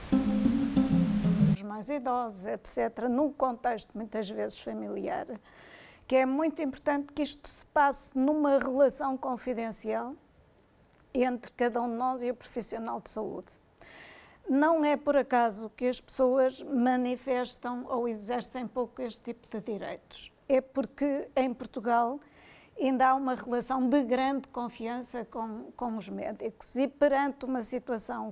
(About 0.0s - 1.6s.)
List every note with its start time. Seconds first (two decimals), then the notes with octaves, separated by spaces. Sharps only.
0.12 G#3 C4
0.45 A#3 C#4
0.76 G#3 C4
0.92 F3 G#3
1.24 F3 G#3
1.40 D#3 G3